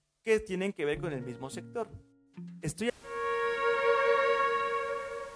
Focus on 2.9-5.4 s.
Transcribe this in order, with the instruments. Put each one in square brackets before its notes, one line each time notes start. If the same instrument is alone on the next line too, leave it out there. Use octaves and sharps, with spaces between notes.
[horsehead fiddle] A#4 C#5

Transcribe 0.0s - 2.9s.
que tienen que ver con el mismo sector. Estoy